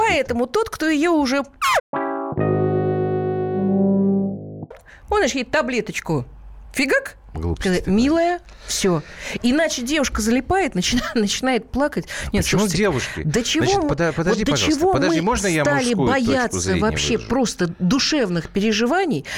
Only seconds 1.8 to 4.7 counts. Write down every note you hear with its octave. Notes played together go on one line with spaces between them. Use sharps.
C#4 E4 G4
G#1 F#4 D#5
G3